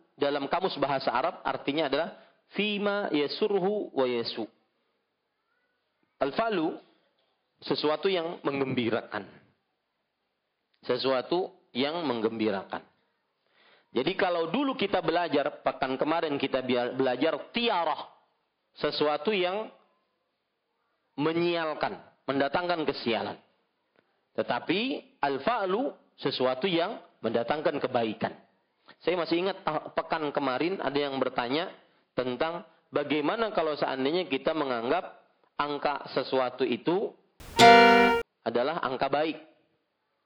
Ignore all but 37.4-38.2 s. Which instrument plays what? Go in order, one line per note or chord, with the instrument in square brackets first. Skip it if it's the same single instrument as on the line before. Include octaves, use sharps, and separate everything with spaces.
[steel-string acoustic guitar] G3 B3 F5 [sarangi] A#4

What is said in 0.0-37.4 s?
dalam kamus bahasa Arab artinya adalah fima yasurhu wa yasu. Al-fa'lu sesuatu yang menggembirakan sesuatu yang menggembirakan. Jadi kalau dulu kita belajar, pekan kemarin kita belajar tiarah. Sesuatu yang menyialkan, mendatangkan kesialan. Tetapi al-fa'lu sesuatu yang mendatangkan kebaikan. Saya masih ingat pekan kemarin ada yang bertanya tentang bagaimana kalau seandainya kita menganggap angka sesuatu itu